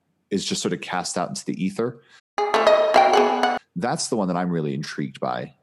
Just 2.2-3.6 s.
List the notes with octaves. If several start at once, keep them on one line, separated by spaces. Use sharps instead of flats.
G#4
A3 F4
D#5
F#4 F5 G5
B3 G#4 F#5
F#5